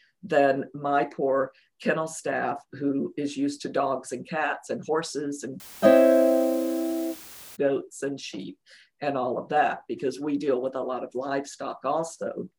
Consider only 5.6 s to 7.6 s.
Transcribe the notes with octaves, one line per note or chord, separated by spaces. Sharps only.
C4 E4 C#5 D#5 E5 G5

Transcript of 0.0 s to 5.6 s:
than my poor kennel staff who is used to dogs and cats and horses and